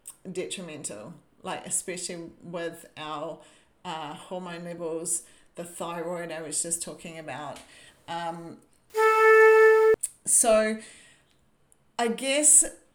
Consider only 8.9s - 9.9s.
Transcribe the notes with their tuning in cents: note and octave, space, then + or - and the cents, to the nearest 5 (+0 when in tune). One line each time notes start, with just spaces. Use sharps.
A4 +0